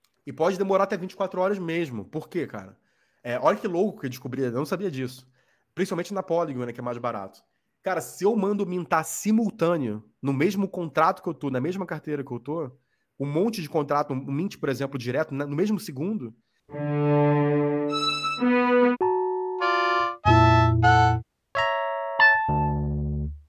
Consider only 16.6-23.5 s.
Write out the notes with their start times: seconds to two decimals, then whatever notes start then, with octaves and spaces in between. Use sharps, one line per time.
16.73 D3
17.93 E6
18.41 B3
19.01 F#4 A5 A#5
19.61 F4 D5
20.26 F2 A#2 E4 E5 A5
20.83 A4 F#5
21.55 C#5 E5 A#5
22.19 A5
22.49 D2